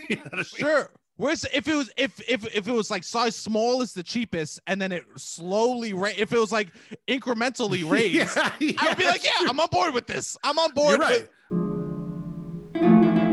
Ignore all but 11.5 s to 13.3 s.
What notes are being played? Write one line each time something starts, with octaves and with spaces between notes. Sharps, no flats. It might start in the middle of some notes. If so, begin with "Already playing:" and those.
Already playing: E2 D3 F3 G#3
E4
F2 E3 A3 F4
E4
E4